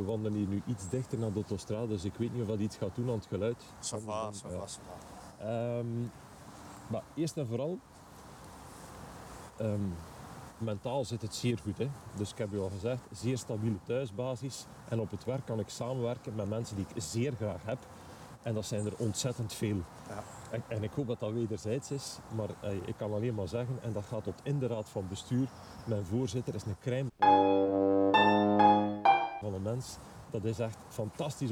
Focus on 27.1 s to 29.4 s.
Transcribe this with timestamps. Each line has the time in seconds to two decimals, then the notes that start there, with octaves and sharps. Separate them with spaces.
27.22 G2 G#5
27.68 G2
28.13 G#2 A5
28.59 G#5
29.05 G5